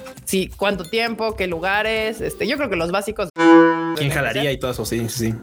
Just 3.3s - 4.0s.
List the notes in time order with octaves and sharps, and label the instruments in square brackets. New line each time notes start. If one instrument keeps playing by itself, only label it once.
[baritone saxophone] E3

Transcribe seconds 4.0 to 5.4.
¿Quién jalaría y todo eso? Sí, sí.